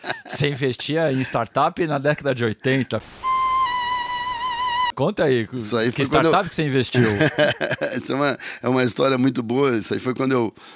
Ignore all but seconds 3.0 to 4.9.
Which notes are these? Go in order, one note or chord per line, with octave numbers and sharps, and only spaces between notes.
C6
B5
B5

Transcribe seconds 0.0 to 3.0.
você investia em startup na década de 80.